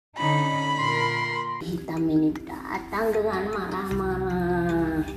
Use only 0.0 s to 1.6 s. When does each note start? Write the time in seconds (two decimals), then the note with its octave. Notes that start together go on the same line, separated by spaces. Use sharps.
0.18 D3 C#4 D#4 B5
0.78 A#2 A#4 C6